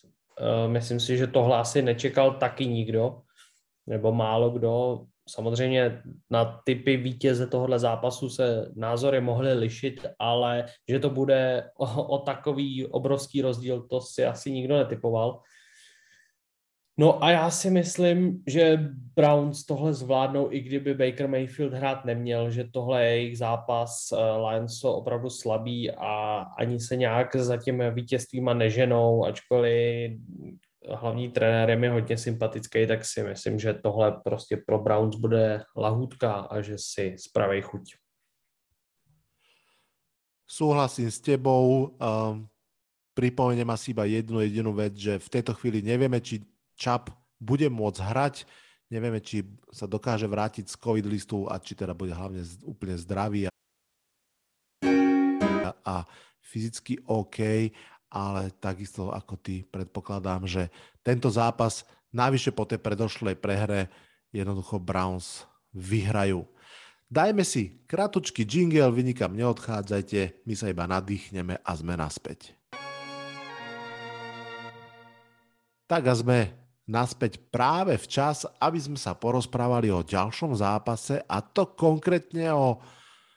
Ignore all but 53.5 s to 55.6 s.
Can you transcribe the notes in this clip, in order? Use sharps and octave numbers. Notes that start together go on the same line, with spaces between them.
C#4 E4 F#4 A#4 C5 G5
G3 G#3 C4 C#4 D#4 E4